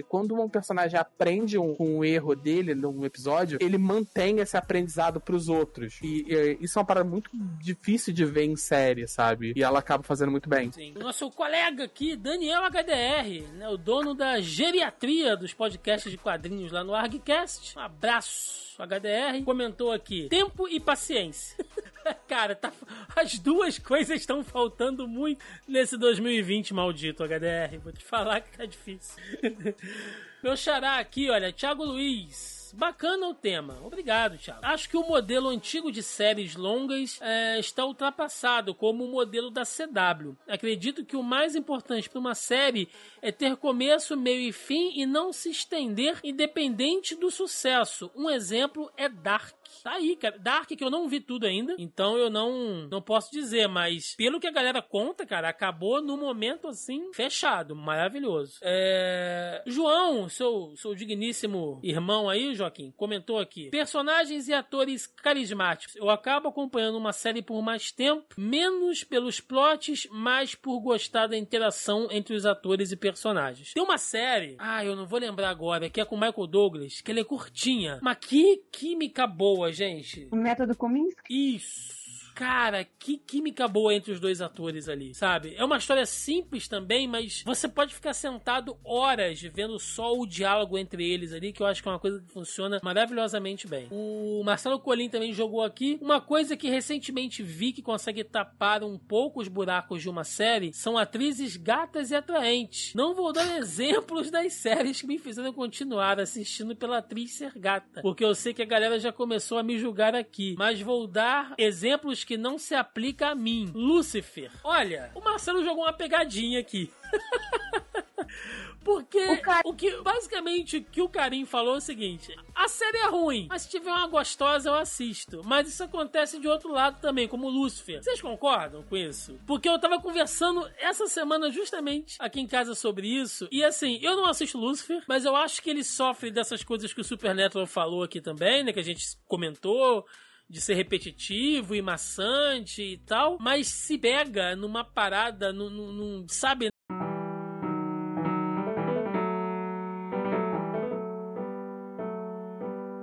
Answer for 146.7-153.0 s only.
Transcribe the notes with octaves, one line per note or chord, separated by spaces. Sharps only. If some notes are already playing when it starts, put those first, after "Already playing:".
F#3
E3 G3
D#3 F#3
E3
D#3 F#3
G3
A3
E3 G3
B3
A3
G3
F#3 A3
G3 B3
G3
F#3 A3
E3 G3
A3
B3
F#3 A3
G3 B3
F#3 A3
G3 B3